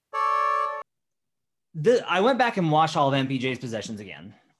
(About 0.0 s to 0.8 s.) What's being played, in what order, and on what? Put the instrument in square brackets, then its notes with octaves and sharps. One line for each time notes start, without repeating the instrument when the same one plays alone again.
[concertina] A4 C#5 D5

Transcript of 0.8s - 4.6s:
the, I went back and watched all of MPJ's possessions again,